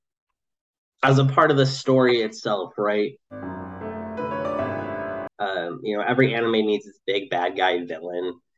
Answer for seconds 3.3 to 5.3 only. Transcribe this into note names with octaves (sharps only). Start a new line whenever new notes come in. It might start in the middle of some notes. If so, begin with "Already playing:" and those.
Already playing: G#1 D5
F#2
A3
D3 B4
C#5
D5
G#1 E5